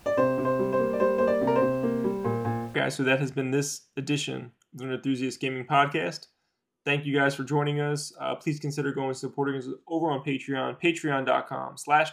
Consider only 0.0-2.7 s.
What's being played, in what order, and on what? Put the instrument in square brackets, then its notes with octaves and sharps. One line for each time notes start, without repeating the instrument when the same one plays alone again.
[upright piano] D5
C3 C5
C3
C5
G3
C5
A#3
D5
G3 C5
A#3 C5
D5
C3
A#4
C5
C3
A#3
G3
A#2
A#2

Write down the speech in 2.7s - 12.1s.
guys. So that has been this edition of the Nerdthusiast Gaming Podcast. thank you guys for joining us. Uh, please consider going and supporting us over on Patreon, patreon.com slash